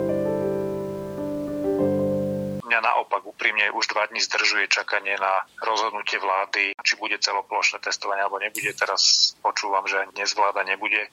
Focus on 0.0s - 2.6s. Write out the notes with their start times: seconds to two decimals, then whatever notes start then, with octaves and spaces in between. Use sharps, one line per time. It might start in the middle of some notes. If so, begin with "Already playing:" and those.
Already playing: G2 D3 D4 E4 G4 C5
0.09 D5
0.25 A4
0.41 G4
1.18 D4
1.47 D4
1.64 G4
1.78 G2 D3 C5
1.99 C5